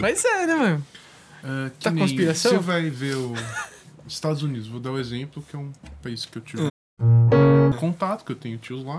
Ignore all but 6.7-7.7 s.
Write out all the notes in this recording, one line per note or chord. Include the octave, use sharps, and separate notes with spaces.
A#2
C#3 A#3 C#4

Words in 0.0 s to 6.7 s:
mas é, né, mano? ah, que Tá nem conspiração? Você vai ver o Estados Unidos, vou dar o exemplo, que é um país que eu tive Hum.